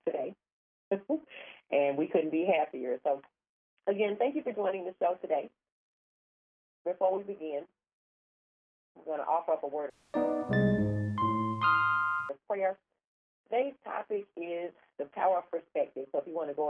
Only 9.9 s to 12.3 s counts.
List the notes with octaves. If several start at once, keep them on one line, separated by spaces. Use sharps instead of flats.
B3 D#4 D5
C2 G#3 A6
G#2
A2 C6
C6 D#6 F6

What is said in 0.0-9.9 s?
today, and we couldn't be happier. So again, thank you for joining the show today. Before we begin, I'm going to offer up a word